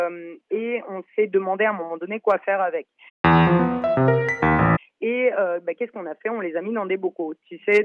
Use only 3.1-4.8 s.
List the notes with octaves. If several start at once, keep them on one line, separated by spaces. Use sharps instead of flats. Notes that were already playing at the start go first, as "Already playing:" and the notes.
E2
F3
B3
E5
C3
A#4
B6
D#2
A1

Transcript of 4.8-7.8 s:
Et bah, qu'est-ce qu'on a fait? On les a mis dans des bocaux, tu sais.